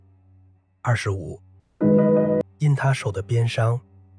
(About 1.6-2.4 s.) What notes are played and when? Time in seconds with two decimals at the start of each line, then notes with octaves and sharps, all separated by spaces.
1.81 F#2 D#3 G#3 D#4 B4 D#5
1.98 B4 D#5
2.16 B4 D#5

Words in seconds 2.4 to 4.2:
因他受的鞭伤。